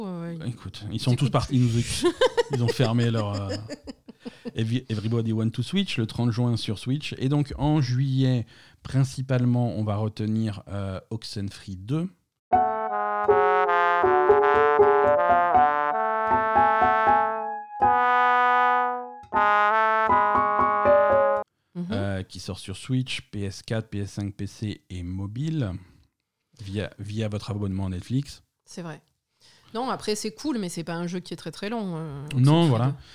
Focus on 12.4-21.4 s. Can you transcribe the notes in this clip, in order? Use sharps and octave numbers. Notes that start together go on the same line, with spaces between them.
A3 F#5
G#3
F#3 G#4
F3
D3 F#4
G#4
D3
A4
D3 G#4
D5
F3
F5
D3 F#5
A3
A5
G#5
F#5
G#5
B3 G#5
G#3 A5
A3
G#3 B5
C#6
C#6
D5
C#5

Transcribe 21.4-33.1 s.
Mhm. qui sort sur Switch, PS4, PS5, PC et mobile, via, via votre abonnement Netflix. C'est vrai. Non, après c'est cool, mais c'est pas un jeu qui est très très long. euh, Non, voilà.